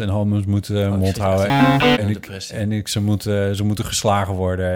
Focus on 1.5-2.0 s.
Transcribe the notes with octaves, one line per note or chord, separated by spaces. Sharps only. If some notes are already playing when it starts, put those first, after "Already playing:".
Already playing: C#3
C4
D3 B3